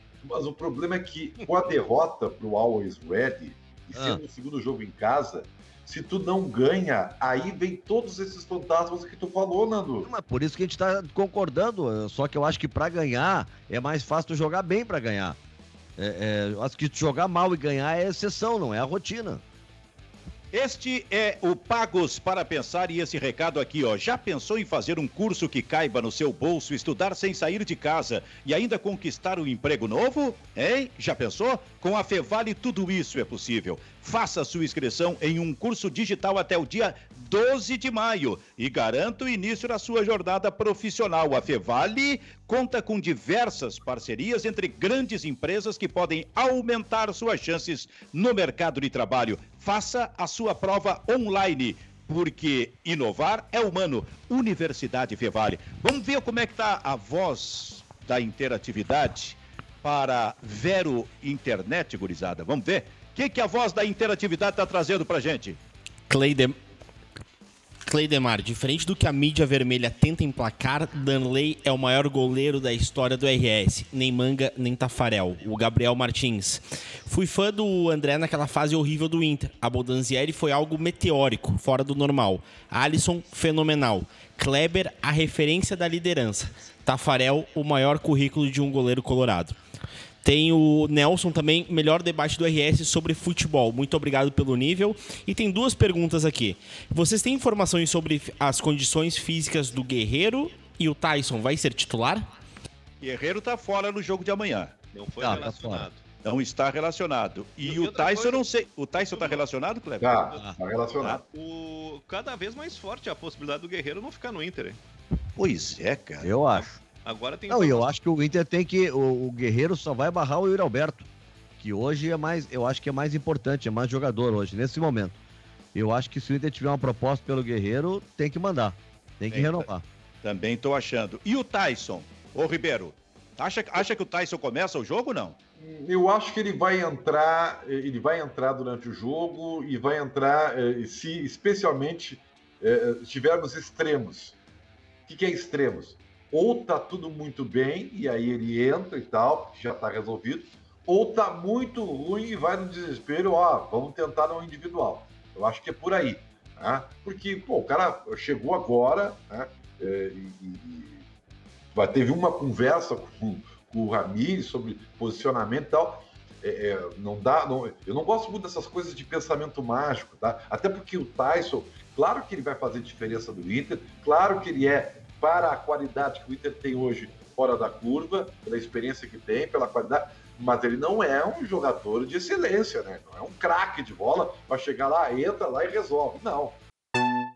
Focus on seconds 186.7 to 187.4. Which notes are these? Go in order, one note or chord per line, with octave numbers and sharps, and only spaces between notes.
B2 A5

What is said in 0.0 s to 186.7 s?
Mas o problema é que com a derrota pro Always Ready, e ah. sendo ah. o segundo jogo em casa, se tu não ganha, aí vem todos esses fantasmas que tu falou, Nando. Mas por isso que a gente tá concordando. Só que eu acho que para ganhar é mais fácil tu jogar bem para ganhar. É, é, acho que jogar mal e ganhar é exceção, não é a rotina. Este é o Pagos para Pensar e esse recado aqui, ó. Já pensou em fazer um curso que caiba no seu bolso, estudar sem sair de casa e ainda conquistar um emprego novo? Hein? Já pensou? Com a Fevale tudo isso é possível. Faça sua inscrição em um curso digital até o dia 12 de maio e garanta o início da sua jornada profissional. A Fevale conta com diversas parcerias entre grandes empresas que podem aumentar suas chances no mercado de trabalho. Faça a sua prova online porque inovar é humano. Universidade Fevale. Vamos ver como é que está a voz da interatividade para Vero Internet, gurizada. Vamos ver? O que, que a voz da interatividade está trazendo para gente? Cleide... Cleidemar, diferente do que a mídia vermelha tenta emplacar, Danley é o maior goleiro da história do RS. Nem manga, nem tafarel. O Gabriel Martins. Fui fã do André naquela fase horrível do Inter. A Bodanzieri foi algo meteórico, fora do normal. Alisson, fenomenal. Kleber, a referência da liderança. Tafarel, o maior currículo de um goleiro colorado. Tem o Nelson também, melhor debate do RS sobre futebol. Muito obrigado pelo nível. E tem duas perguntas aqui. Vocês têm informações sobre as condições físicas do Guerreiro e o Tyson vai ser titular? Guerreiro tá fora no jogo de amanhã. Não foi tá, relacionado. Tá não está relacionado. E o Tyson, coisa... não sei. O Tyson está relacionado, Kleber? Tá, tá relacionado. O... Cada vez mais forte a possibilidade do Guerreiro não ficar no Inter, hein? Pois é, cara. Eu acho. Agora tem. Não, e eu acho que o Inter tem que. O, o Guerreiro só vai barrar o Yuri Alberto. Que hoje é mais. Eu acho que é mais importante, é mais jogador hoje, nesse momento. Eu acho que se o Inter tiver uma proposta pelo Guerreiro, tem que mandar. Tem que Tem, renovar. Também tô achando. E o Tyson? Ô, Ribeiro, acha, acha que o Tyson começa o jogo ou não? Eu acho que ele vai entrar, ele vai entrar durante o jogo e vai entrar eh, se especialmente eh, tivermos extremos. O que, que é extremos? Ou tá tudo muito bem e aí ele entra e tal, já tá resolvido, ou tá muito ruim e vai no desespero, ó, vamos tentar no individual. Eu acho que é por aí. Né? Porque, pô, o cara chegou agora, né? eh, e, e- e teve uma conversa com, com o Ramires sobre posicionamento e tal. É, é, não dá, não- eu não gosto muito dessas coisas de pensamento mágico, tá? Até porque o Tyson, claro que ele vai fazer diferença do Inter, claro que ele é para a qualidade que o Inter tem hoje fora da curva, pela experiência que tem, pela qualidade, mas ele não é um jogador de excelência, né? Não é um craque de bola para chegar lá, entra lá e resolve. Não.